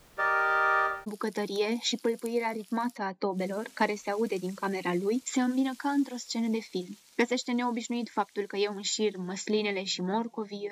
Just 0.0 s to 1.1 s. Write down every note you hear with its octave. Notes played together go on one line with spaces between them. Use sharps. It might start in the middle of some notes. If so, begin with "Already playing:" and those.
G4 A#4 D5 D#5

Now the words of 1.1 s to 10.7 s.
bucătărie și pâlpâirea ritmată a tobelor, care se aude din camera lui, se îmbină ca într-o scenă de film. Găsește neobișnuit faptul că eu înșir măslinele și morcovii,